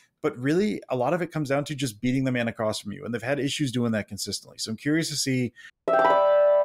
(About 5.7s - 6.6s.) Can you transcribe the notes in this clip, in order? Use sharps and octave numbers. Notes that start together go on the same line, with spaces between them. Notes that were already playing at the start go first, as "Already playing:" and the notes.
E5
G5
D6
B5
D5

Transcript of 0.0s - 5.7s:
But really, a lot of it comes down to just beating the man across from you. And they've had issues doing that consistently. So I'm curious to see